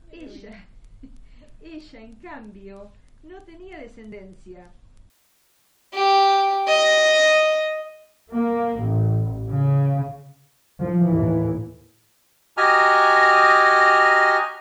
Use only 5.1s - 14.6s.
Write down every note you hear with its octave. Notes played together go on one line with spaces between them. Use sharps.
G4
D#5
A#3
A1
C#3
F3
D#2 A2 E3
F#4 G4 D#5 G#5 A#5 F6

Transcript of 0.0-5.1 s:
Ella, ella en cambio, no tenía descendencia.